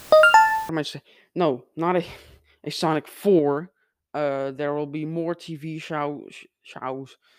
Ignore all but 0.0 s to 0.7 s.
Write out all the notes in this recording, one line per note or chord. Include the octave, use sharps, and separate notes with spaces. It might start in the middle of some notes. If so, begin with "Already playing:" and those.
D#5
F6
A5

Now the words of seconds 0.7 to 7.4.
am I saying? No, not a a Sonic 4. Uh, there will be more TV show, shows